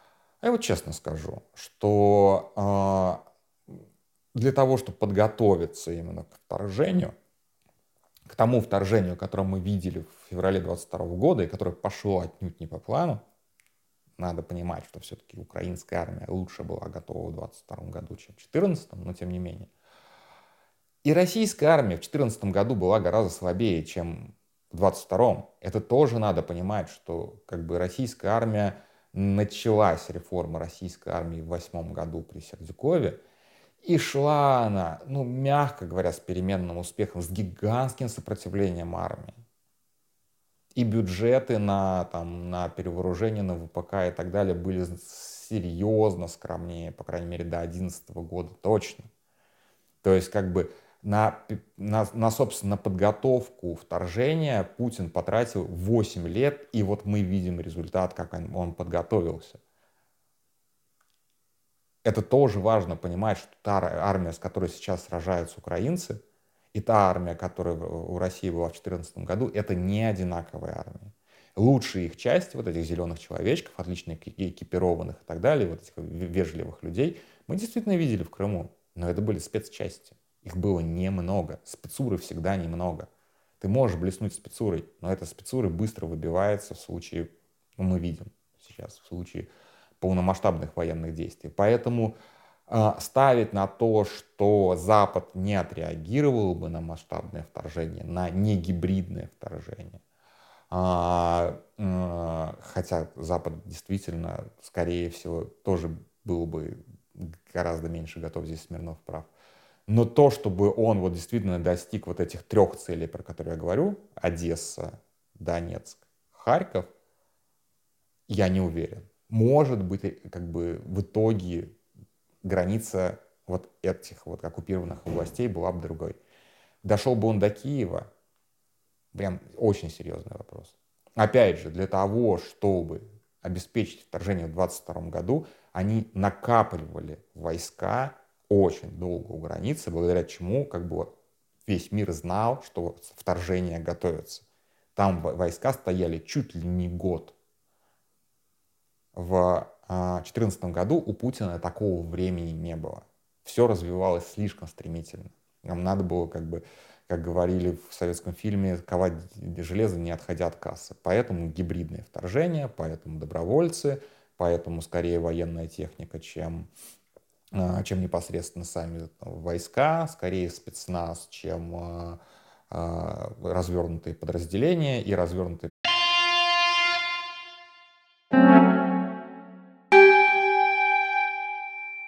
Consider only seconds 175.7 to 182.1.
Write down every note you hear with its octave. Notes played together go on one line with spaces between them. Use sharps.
F5 C6
F#3 A3 C4 C#4
G4 G5 G#5 D7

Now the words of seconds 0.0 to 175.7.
А я вот честно скажу, что э, для того, чтобы подготовиться именно к вторжению, к тому вторжению, которое мы видели в феврале 22 года и которое пошло отнюдь не по плану, надо понимать, что все-таки украинская армия лучше была готова в 22 году, чем в 2014, но тем не менее. И российская армия в 2014 году была гораздо слабее, чем в 22 Это тоже надо понимать, что как бы российская армия, началась реформа российской армии в 2008 году при Сердюкове, и шла она, ну, мягко говоря, с переменным успехом, с гигантским сопротивлением армии. И бюджеты на, там, на перевооружение, на ВПК и так далее были серьезно скромнее, по крайней мере, до 2011 года точно. То есть, как бы, на, на, на, собственно, подготовку вторжения Путин потратил 8 лет, и вот мы видим результат, как он, он подготовился. Это тоже важно понимать, что та армия, с которой сейчас сражаются украинцы, и та армия, которая у России была в 2014 году, это не одинаковые армии. Лучшие их части, вот этих зеленых человечков, отлично экипированных и так далее, вот этих вежливых людей, мы действительно видели в Крыму, но это были спецчасти. Их было немного. Спецуры всегда немного. Ты можешь блеснуть спецурой, но эта спецура быстро выбивается в случае, ну, мы видим сейчас, в случае полномасштабных военных действий. Поэтому ставить на то, что Запад не отреагировал бы на масштабное вторжение, на негибридное вторжение, а, хотя Запад действительно, скорее всего, тоже был бы гораздо меньше готов, здесь Смирнов прав, но то, чтобы он вот действительно достиг вот этих трех целей, про которые я говорю, Одесса, Донецк, Харьков, я не уверен. Может быть, как бы в итоге граница вот этих вот оккупированных областей была бы другой. Дошел бы он до Киева, прям очень серьезный вопрос. Опять же, для того, чтобы обеспечить вторжение в 22 году, они накапливали войска очень долго у границы, благодаря чему как бы весь мир знал, что вторжение готовится. Там войска стояли чуть ли не год. В 2014 а, году у Путина такого времени не было. Все развивалось слишком стремительно. Нам надо было, как бы, как говорили в советском фильме, ковать железо, не отходя от кассы. Поэтому гибридное вторжение, поэтому добровольцы, поэтому скорее военная техника, чем а, чем непосредственно сами войска, скорее спецназ, чем а, развернутые подразделения. И развернутые